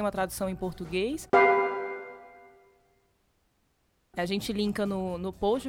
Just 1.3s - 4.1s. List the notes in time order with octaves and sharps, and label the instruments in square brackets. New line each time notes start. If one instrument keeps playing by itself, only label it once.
[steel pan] G4 B4 F5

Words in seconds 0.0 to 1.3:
uma tradução em português.